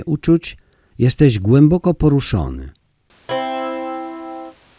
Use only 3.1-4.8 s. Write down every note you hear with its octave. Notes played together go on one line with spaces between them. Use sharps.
C4 E4